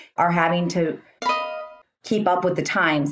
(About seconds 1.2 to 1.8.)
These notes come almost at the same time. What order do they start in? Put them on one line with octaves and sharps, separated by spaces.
F5 B5 D#5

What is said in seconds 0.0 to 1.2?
are having to